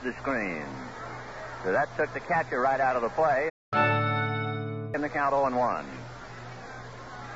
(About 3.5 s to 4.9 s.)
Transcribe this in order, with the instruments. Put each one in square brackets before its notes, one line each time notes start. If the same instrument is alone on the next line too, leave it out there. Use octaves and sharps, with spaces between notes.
[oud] A2 D3 C#4 [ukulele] D4 A4 A5 [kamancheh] F#5 [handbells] E6